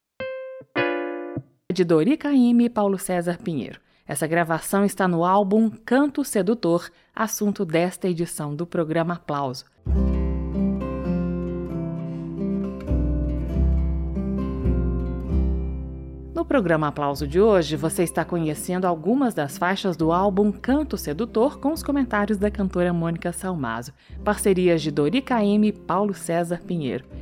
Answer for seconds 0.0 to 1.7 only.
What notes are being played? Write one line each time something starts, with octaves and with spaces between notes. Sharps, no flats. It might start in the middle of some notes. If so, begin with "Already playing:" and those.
C5
D4 F4 B4 C#5 G#5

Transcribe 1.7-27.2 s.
de Dori Caymmi e Paulo César Pinheiro. Essa gravação está no álbum Canto Sedutor, assunto desta edição do programa Aplauso. Programa Aplauso de hoje, você está conhecendo algumas das faixas do álbum Canto Sedutor com os comentários da cantora Mônica Salmazo, parcerias de Dori Caymmi e Paulo César Pinheiro.